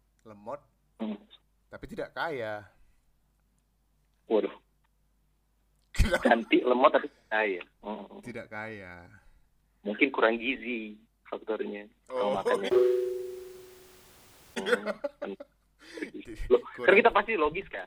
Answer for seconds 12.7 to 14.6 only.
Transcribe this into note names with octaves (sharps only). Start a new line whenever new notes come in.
F#4 G4 B4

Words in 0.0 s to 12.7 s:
lemot Hmm. tapi tidak kaya waduh Kenapa cantik lemot tapi kaya Hmm. tidak kaya mungkin kurang gizi faktornya. Oh, Kalau makan iya.